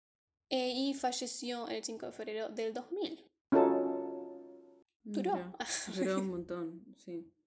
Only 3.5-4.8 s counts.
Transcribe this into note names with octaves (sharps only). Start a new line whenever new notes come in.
C#4 D#4 F4 F#4 A4 A5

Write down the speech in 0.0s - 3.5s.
Eh, y falleció el 5 de febrero del 2000.